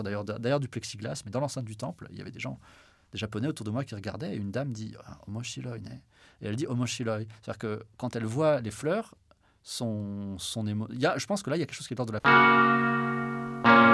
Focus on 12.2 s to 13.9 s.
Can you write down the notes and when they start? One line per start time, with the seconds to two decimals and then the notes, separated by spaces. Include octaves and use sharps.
12.25 C#3 A#3 F#4
13.64 A#2 A#3 C#4